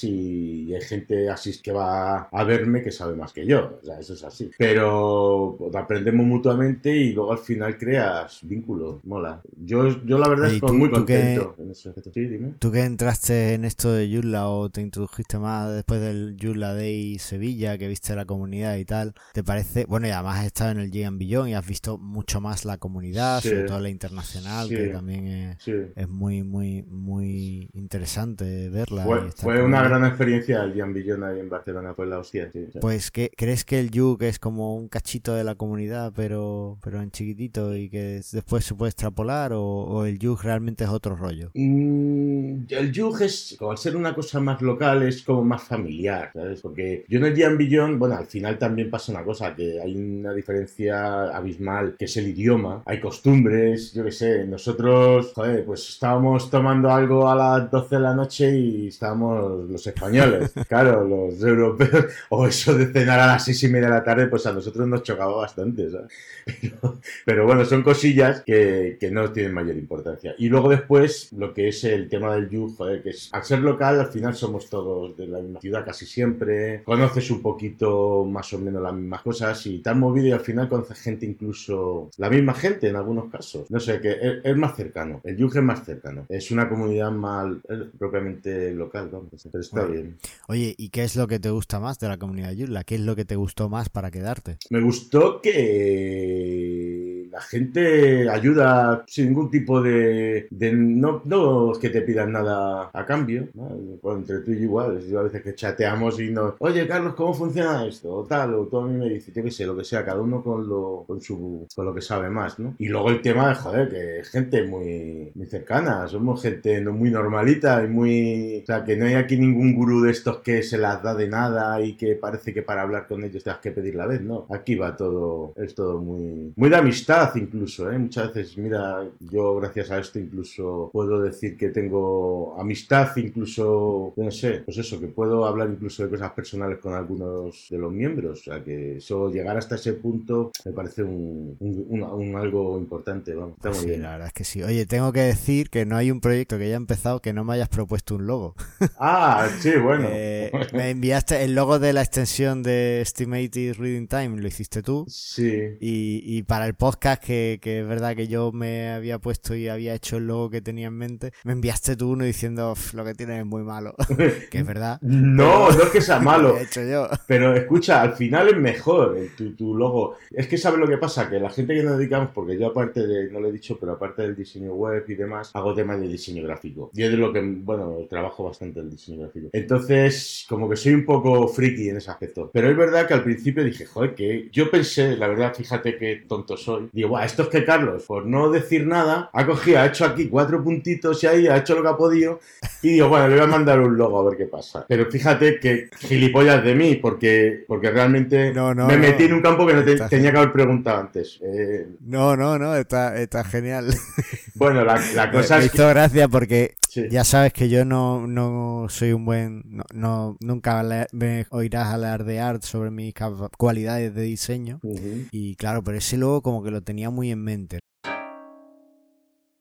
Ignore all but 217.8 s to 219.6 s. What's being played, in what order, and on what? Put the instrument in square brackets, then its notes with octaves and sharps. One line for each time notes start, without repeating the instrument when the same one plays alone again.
[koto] C#4 D#4 E4 C#5 D5 G5